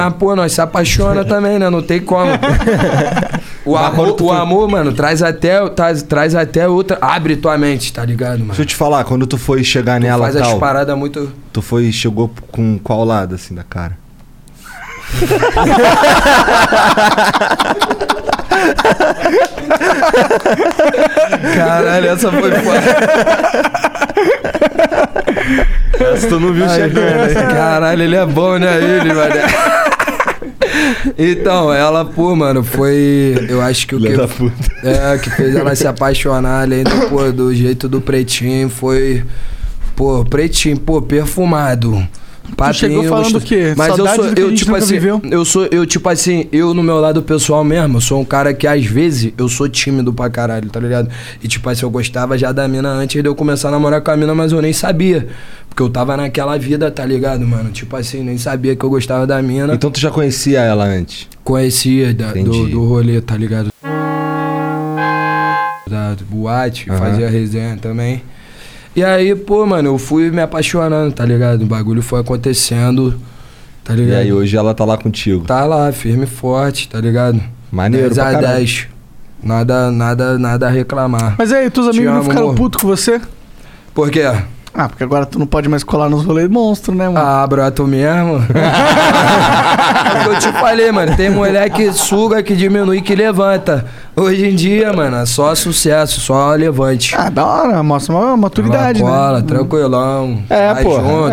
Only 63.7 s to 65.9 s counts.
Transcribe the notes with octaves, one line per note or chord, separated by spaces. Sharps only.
D#3 C#4
C5 G#5